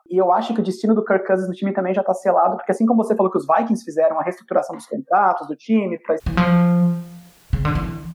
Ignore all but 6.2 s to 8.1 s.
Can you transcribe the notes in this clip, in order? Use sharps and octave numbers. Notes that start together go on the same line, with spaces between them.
E3
F3
C#3
D3
E3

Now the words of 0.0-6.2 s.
E eu acho que o destino do Kirk Cousins no time também já está selado, porque assim como você falou que os Vikings fizeram a reestruturação dos contratos do time